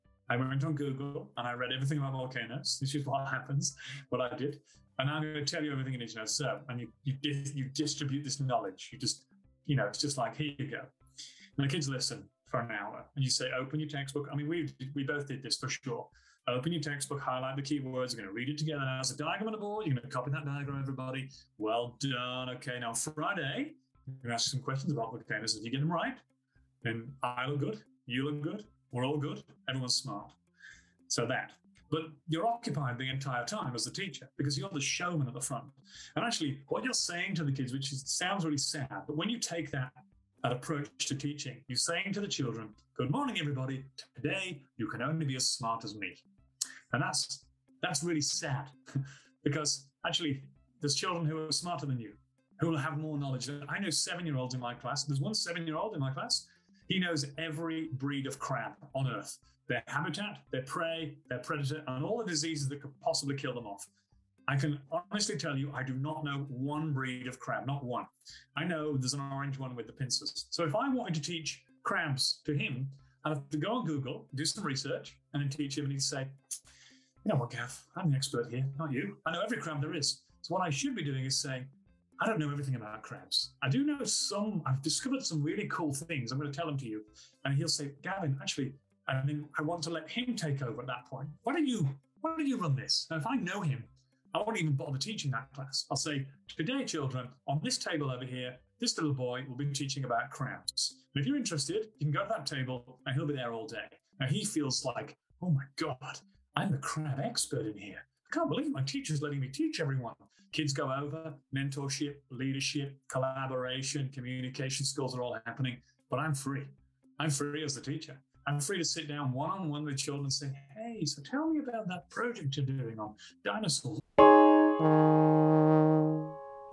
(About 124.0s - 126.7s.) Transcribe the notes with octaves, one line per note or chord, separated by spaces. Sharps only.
D#4 G#4 C#5 C6
D#3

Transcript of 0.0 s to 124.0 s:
I went on Google and I read everything about volcanoes. This is what happens, what I did. And I'm going to tell you everything you need to know. So, and you, you, you distribute this knowledge. You just, you know, it's just like, here you go. And the kids listen for an hour and you say, open your textbook. I mean, we we both did this for sure. Open your textbook, highlight the keywords. You're going to read it together. Now, there's a diagram on the board. You're going to copy that diagram, everybody. Well done. Okay, now Friday, you're going to ask some questions about volcanoes. If you get them right, then I look good, you look good, we're all good, everyone's smart. So that. But you're occupied the entire time as the teacher because you're the showman at the front. And actually, what you're saying to the kids, which is, sounds really sad, but when you take that that approach to teaching, you're saying to the children, "Good morning, everybody. Today you can only be as smart as me," and that's that's really sad because actually there's children who are smarter than you, who will have more knowledge. I know seven-year-olds in my class. There's one seven-year-old in my class. He knows every breed of crab on Earth their habitat, their prey, their predator, and all the diseases that could possibly kill them off. I can honestly tell you, I do not know one breed of crab, not one. I know there's an orange one with the pincers. So if I wanted to teach crabs to him, I'd have to go on Google, do some research, and then teach him. And he'd say, You know what, Gav, I'm the expert here, not you. I know every crab there is. So what I should be doing is saying, I don't know everything about crabs. I do know some, I've discovered some really cool things. I'm going to tell them to you. And he'll say, Gavin, actually, I mean, I want to let him take over at that point. Why don't you, why don't you run this? And if I know him, I won't even bother teaching that class. I'll say, today, children, on this table over here, this little boy will be teaching about crabs. And if you're interested, you can go to that table and he'll be there all day. Now he feels like, oh my God, I'm the crab expert in here. I can't believe my teacher's letting me teach everyone. Kids go over, mentorship, leadership, collaboration, communication skills are all happening, but I'm free. I'm free as the teacher. I'm free to sit down one on one with children and say, hey, so tell me about that project you're doing on dinosaurs.